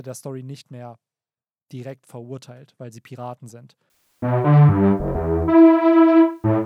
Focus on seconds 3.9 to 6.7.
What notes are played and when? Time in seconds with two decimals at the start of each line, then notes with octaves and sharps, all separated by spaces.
4.22 B2
4.44 D3
4.69 G2
4.99 F#1
5.15 E2
5.48 E4
6.44 A2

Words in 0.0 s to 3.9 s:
der Story nicht mehr direkt verurteilt, weil sie Piraten sind.